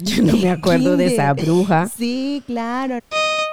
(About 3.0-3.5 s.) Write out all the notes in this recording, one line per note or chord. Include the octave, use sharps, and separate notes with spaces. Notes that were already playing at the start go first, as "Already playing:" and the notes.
D#5